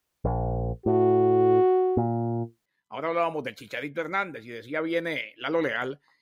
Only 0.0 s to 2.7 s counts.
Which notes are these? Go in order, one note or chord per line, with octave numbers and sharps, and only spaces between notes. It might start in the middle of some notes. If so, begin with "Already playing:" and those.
A#1
A2 F#4
A#2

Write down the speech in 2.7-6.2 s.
Ahora hablábamos de Chicharito Hernández y decía viene Lalo Leal